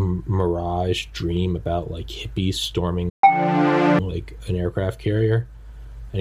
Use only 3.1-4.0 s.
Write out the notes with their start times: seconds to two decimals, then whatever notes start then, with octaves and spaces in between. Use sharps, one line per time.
3.23 D3 F3 D4 G5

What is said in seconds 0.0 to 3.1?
mirage dream about like hippies storming